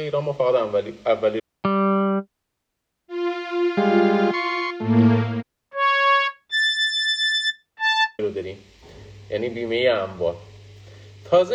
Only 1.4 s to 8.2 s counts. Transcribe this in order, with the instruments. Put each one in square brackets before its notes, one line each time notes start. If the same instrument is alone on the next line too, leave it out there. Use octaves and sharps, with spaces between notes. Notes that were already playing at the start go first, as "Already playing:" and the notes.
[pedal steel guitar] G3
[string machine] F4
[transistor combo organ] G3 G#3 F5
C6 C#6
[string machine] A2 A#3 [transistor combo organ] A3
[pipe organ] C#5
A6
A5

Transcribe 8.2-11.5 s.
رو داریم. یعنی بیمه اموال. تازه